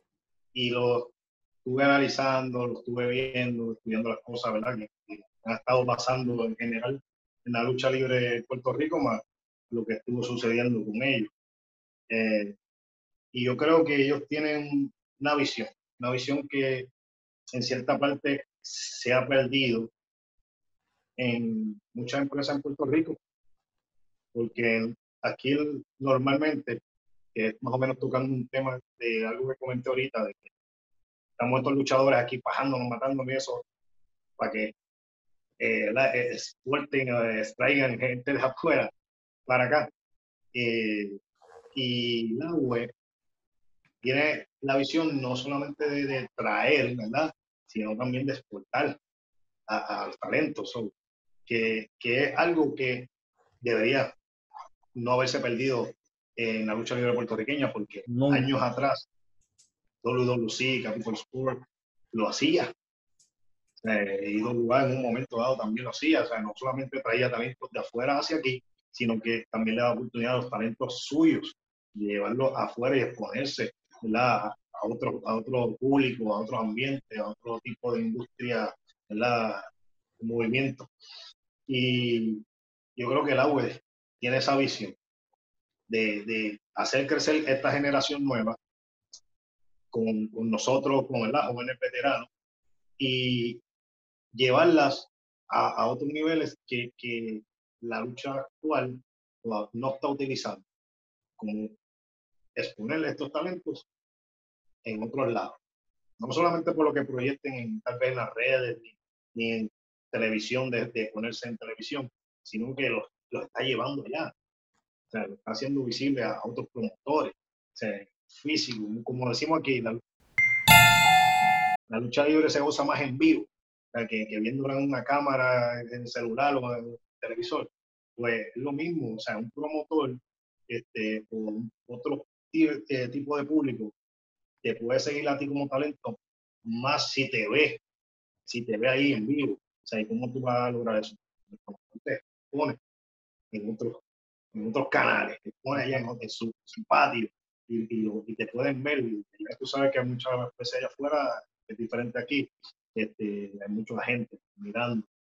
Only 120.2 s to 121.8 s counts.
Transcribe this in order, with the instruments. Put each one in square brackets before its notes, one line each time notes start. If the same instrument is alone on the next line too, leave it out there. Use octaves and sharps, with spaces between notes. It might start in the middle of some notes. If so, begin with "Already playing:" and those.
[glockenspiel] C7
[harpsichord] F5 A5 [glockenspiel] A6 D#7
[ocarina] F#5 [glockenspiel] G#5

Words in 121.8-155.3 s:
lucha libre se goza más en vivo que, que viendo en una cámara en el celular o en el televisor pues es lo mismo, o sea, un promotor este, o otro eh, tipo de público te puede seguir a ti como talento, más si te ve, si te ve ahí en vivo, o sea, ¿y cómo tú vas a lograr eso? Te pone en otros, en otros canales, te pone allá en, su, patio y, y, te pueden ver. Y ya tú sabes que hay muchas veces allá afuera, es diferente aquí, este, hay mucha gente mirando